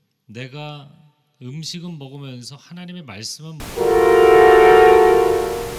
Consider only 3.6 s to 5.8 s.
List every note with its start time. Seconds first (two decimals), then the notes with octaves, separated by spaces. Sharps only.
3.78 G3 F4 F#4 A4 A#4